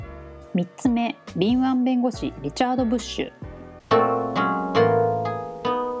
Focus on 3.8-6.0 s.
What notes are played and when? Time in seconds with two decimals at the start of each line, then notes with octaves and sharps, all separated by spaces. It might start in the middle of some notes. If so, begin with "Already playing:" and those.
3.91 A#2 A3 C4 F#4 A4
4.35 F#3 G#3 C#4
4.75 A2 E3 A#3 F4 F#5 C6
5.25 G#4
5.65 B3 D#4